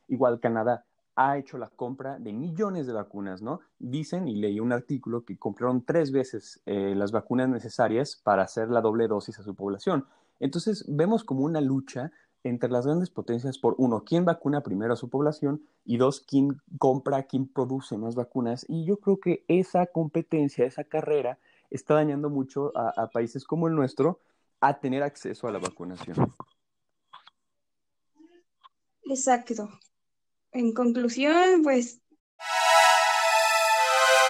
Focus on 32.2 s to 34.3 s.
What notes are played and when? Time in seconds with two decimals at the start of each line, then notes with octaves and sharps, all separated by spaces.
32.39 E5 F#5 G#5 A#5 B5 E6
32.94 E5 A5 D#7
33.72 C5 E5 G5 D#6 F#6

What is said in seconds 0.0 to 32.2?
Igual Canadá ha hecho la compra de millones de vacunas, ¿no? Dicen, y leí un artículo, que compraron tres veces eh, las vacunas necesarias para hacer la doble dosis a su población. Entonces, vemos como una lucha entre las grandes potencias por, uno, quién vacuna primero a su población y dos, quién compra, quién produce más vacunas. Y yo creo que esa competencia, esa carrera, está dañando mucho a, a países como el nuestro a tener acceso a la vacunación. Exacto. En conclusión, pues